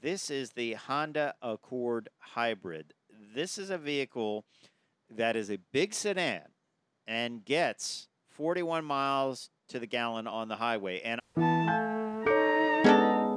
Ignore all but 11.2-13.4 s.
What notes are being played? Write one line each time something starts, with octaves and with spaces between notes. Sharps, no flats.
E3 B3 A5
A3 F5 G#5 G6
D#4 A4 C#5 A#5 D6 G6 C#7
G#3 B3 C#4 D4 G#4 A4 D#5